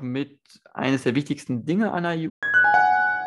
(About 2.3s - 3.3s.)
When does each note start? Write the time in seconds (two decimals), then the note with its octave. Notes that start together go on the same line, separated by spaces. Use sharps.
2.43 G#6
2.54 F#6
2.64 G#5
2.74 F#5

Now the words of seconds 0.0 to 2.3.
mit eines der wichtigsten Dinge an der